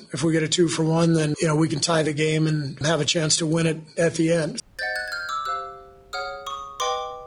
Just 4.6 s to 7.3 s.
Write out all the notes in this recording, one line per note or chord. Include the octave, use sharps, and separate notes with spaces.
C5 D#5 F#5 G6 A6
F#6 G#6
G#6
F6 G6
D6 E6
G4 C5 F5 E6 F#6
G#4 C#5 F#5 D#6 F6
C#6 D#6
B4 D#5 G5 C6 D6